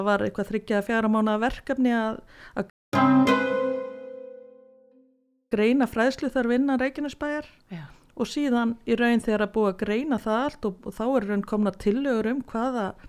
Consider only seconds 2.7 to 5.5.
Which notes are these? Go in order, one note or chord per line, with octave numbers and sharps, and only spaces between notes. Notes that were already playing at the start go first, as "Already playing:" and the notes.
C#3 C4
B4 C5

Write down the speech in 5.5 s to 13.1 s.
greina fræðslu þar vinna Reykjanesbæjar já, og síðan í raun þegar að búa að greina það allt og, og þá er raun komna tillögur um hvaða